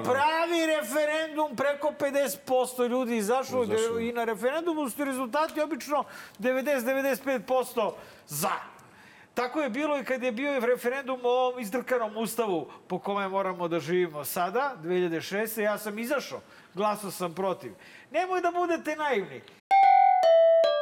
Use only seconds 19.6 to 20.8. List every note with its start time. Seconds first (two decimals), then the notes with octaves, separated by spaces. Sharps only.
19.71 G5
19.83 F#5
20.23 E5
20.64 D5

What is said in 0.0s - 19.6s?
pravi referendum, preko 50% ljudi izašlo Izašlo. i na referendumu su rezultati obično 90-95% za. Tako je bilo i kad je bio referendum o ovom izdrkanom ustavu po kome moramo da živimo sada, 2006. Ja sam izašao, glasao sam protiv. Nemoj da budete naivni.